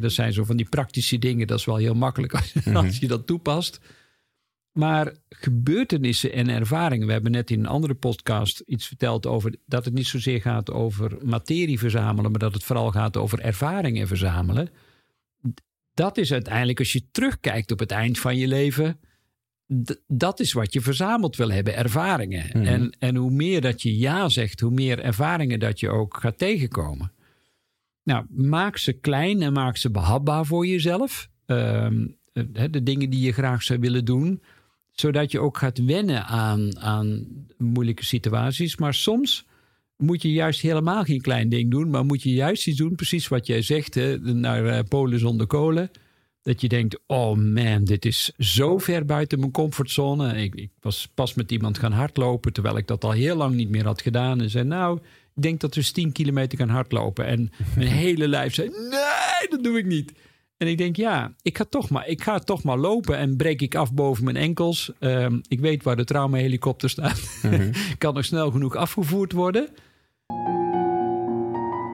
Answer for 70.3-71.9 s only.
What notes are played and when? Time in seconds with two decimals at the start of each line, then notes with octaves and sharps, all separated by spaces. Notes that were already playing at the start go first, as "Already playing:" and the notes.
Already playing: A#2 F3 G#5
70.46 F3 G5
70.73 F3 F#5
71.01 A#2
71.28 A#2
71.54 A#2 A#5
71.72 B5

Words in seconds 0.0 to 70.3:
Dat zijn zo van die praktische dingen. Dat is wel heel makkelijk als, mm -hmm. als je dat toepast. Maar gebeurtenissen en ervaringen. We hebben net in een andere podcast iets verteld over dat het niet zozeer gaat over materie verzamelen, maar dat het vooral gaat over ervaringen verzamelen. Dat is uiteindelijk, als je terugkijkt op het eind van je leven, dat is wat je verzameld wil hebben, ervaringen. Mm. En, en hoe meer dat je ja zegt, hoe meer ervaringen dat je ook gaat tegenkomen. Nou, maak ze klein en maak ze behapbaar voor jezelf. Um, de dingen die je graag zou willen doen. Zodat je ook gaat wennen aan, aan moeilijke situaties. Maar soms moet je juist helemaal geen klein ding doen. Maar moet je juist iets doen, precies wat jij zegt, hè, naar uh, Polen zonder kolen. Dat je denkt, oh man, dit is zo ver buiten mijn comfortzone. Ik, ik, was pas met iemand gaan hardlopen, terwijl ik dat al heel lang niet meer had gedaan. En zei, nou, ik denk dat we eens 10 kilometer gaan hardlopen. En mijn hele lijf zei, nee, dat doe ik niet. En ik denk, ja, ik ga toch maar, ik ga toch maar lopen en breek ik af boven mijn enkels. Um, ik weet waar de traumahelikopter staat. -hmm. kan nog snel genoeg afgevoerd worden.